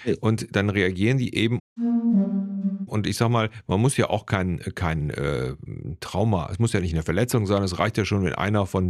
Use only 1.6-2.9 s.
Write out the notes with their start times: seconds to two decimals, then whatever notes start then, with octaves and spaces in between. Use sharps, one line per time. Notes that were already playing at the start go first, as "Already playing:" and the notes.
1.78 A#3
2.11 G3
2.61 G3